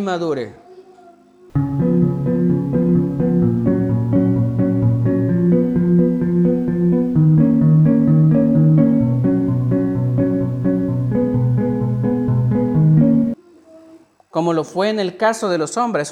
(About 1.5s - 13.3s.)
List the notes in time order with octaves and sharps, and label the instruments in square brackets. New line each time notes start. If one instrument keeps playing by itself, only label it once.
[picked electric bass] C#3
F3 B3
C#3
F3 B3
C#3
F3 B3
C#3
F3 B3
A#2
F#3 C#4
A#2
F#3 C#4
A#2
F#3 C#4
A#2
F#3 C#4
F3
B3
F3
B3
F3
B3
F3
B3
D#3
A#3 C#4
D#3
A#3 C#4
D#3
A#3 C#4
D#3
A#3 C#4
B2
F#3 C#4
B2
F#3 C#4
B2
F#3 C#4
B2
F#3 C#4
B2
G#3 B3
B2
G#3 B3
B2
G#3 B3
B2
G#3 B3
D#3
A#3 C#4